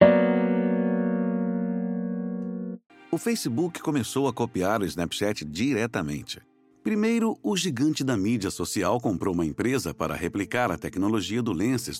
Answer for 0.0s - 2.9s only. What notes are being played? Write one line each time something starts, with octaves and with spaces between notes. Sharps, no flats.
F#3 A#3 B3 D5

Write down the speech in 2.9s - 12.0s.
o Facebook começou a copiar o Snapchat diretamente. Primeiro, o gigante da mídia social comprou uma empresa para replicar a tecnologia do Lenses